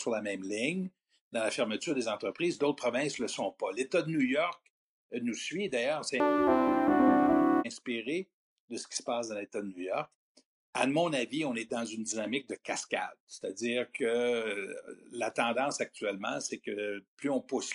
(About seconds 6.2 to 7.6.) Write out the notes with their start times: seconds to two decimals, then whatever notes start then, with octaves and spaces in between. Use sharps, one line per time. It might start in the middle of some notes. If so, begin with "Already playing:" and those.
Already playing: D4 F#4 A4
6.38 F#4
6.47 C4 E4
6.67 D4
6.88 D4 F#4
6.99 C4
7.08 D4
7.28 E4 F#4